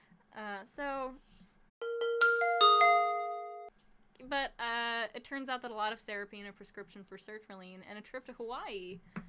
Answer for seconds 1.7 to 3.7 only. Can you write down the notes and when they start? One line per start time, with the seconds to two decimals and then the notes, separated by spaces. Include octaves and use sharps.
1.82 A#4
2.01 A#4
2.21 A#4 F6
2.41 F5
2.61 G#4 D#6
2.81 F5